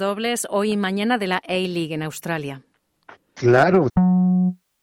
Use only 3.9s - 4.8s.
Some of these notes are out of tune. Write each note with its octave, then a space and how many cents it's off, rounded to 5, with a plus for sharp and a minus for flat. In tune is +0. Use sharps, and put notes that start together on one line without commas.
F#3 -25